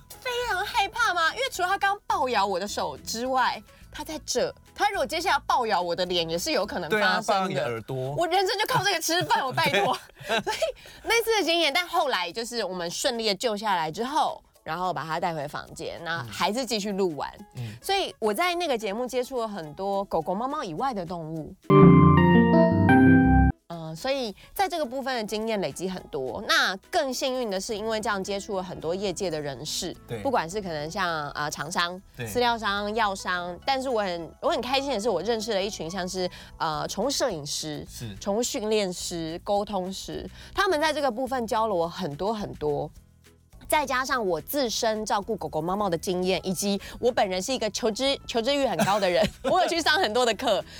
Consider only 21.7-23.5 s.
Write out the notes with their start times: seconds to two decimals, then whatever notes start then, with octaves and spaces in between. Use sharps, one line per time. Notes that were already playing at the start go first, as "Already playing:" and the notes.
Already playing: D3 G3 C6 D6
21.81 F2
21.99 F2
22.17 F3 A#5
22.35 A#3
22.53 E4
22.71 G2
22.89 C3 G5
23.07 E3
23.24 C2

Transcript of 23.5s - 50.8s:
嗯、呃，所以在这个部分的经验累积很多。那更幸运的是，因为这样接触了很多业界的人士，对，不管是可能像啊、呃、厂商、对饲料商、药商，但是我很我很开心的是，我认识了一群像是呃宠物摄影师、是宠物训练师、沟通师，他们在这个部分教了我很多很多。再加上我自身照顾狗狗、猫猫的经验，以及我本人是一个求知求知欲很高的人， 我有去上很多的课，